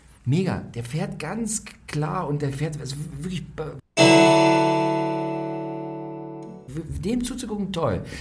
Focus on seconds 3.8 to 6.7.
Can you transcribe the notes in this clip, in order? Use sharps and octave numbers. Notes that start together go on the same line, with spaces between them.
D3 E3 F#3 D4 E4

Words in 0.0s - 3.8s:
mega. Der fährt ganz klar und der fährt, also wirklich,